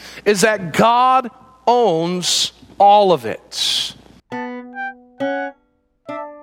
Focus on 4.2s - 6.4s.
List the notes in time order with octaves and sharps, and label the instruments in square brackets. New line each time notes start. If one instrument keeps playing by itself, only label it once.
[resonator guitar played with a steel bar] B3 [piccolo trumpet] A5
[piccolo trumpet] G5
[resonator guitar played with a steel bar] C#4 [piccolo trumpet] F#5
[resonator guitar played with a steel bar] D4 [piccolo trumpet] E5